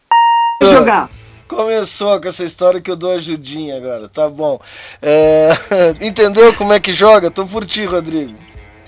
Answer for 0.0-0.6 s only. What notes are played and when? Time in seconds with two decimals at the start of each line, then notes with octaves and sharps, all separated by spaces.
0.11 A#5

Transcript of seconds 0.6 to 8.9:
começou. jogar. Começou com essa história que eu dou ajudinha agora, tá bom. É, Entendeu como é que joga? Tô por ti, Rodrigo.